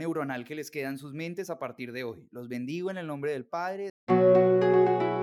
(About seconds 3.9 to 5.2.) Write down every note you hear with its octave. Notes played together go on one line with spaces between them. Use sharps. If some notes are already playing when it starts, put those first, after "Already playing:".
B2 F#3 F#4
F#4
G#4
F#4
F#4
E4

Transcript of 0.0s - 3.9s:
neuronal que les queda en sus mentes a partir de hoy. Los bendigo en el nombre del Padre,